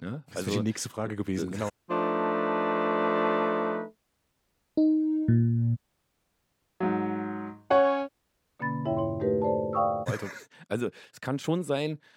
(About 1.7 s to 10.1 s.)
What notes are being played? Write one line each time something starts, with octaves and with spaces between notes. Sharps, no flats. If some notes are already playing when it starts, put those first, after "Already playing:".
F3 A3 D4 D#4 B4
D#4
A#2
G#2 F#3
C#4 C#5 F#5
B2 D3 A#3 C#4 B5 A6
F2 G#2 E4 C#5 E5 G5
E4 C#5 C6
A3 D#4 F#4 G4 A#4 B4
A4 C5 D5 A5
D5 F5 G5 C#6 D#6 E6